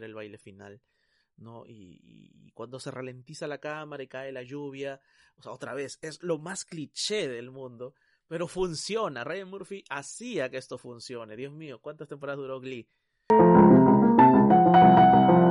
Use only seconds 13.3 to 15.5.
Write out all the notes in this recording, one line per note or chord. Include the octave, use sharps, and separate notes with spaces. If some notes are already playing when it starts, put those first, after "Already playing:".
Already playing: A3 A#5
F3
C#2
C3
C#2
A#3
C3 A5
C#2
F3 F#5
F3
F#5
C2
C2 F#5
C2
F3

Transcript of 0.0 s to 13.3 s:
era el baile final, ¿no? Y, cuando se ralentiza la cámara y cae la lluvia, o sea, otra vez, es lo más cliché del mundo, pero funciona. Ryan Murphy hacía que esto funcione. Dios mío, ¿cuántas temporadas duró Glee?